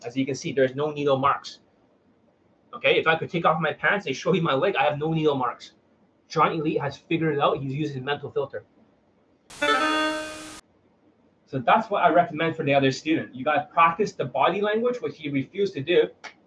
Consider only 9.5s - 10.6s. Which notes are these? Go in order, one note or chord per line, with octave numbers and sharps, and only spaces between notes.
D4
A4
C4
D#4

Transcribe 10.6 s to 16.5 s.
So that's what I recommend for the other student. You got to practice the body language, which he refused to do.